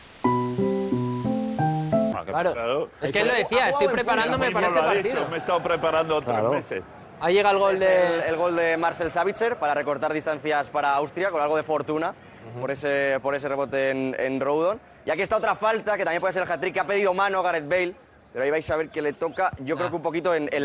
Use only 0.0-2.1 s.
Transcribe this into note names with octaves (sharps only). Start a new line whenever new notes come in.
B2 B5
G3 C4
B2
A3 C4
D#3 G5
A3 C4 E5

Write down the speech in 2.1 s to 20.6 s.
Claro. Es que él lo decía, estoy preparándome para este partido. me he estado preparando tres Claro. meses. Ahí llega el gol Es el, de. el gol de Marcel Savitzer para recortar distancias para Austria con algo de fortuna por, ese, por ese rebote en, en Roudon. Y aquí está otra falta que también puede ser el hat-trick que ha pedido mano Gareth Bale. Pero ahí vais a ver que le toca, yo creo que un poquito en, en